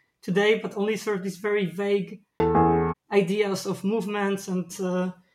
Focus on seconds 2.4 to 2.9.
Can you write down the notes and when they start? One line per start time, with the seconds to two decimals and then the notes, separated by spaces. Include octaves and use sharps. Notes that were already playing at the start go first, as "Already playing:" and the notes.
Already playing: E2 A4
2.55 E2 G#4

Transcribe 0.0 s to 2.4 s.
today, but only sort of these very vague